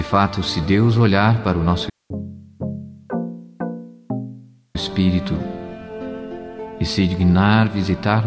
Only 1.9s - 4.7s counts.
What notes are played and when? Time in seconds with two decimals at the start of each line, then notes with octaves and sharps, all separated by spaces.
2.10 F#2 C#3 F3 G#3
2.60 F#2 C#3 F3 G#3
3.10 F3 A#3 D4 G4 B4
3.60 F3 A#3 D4 G4 B4
4.10 B2 G#3 C4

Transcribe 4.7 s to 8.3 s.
espírito e se dignar visitar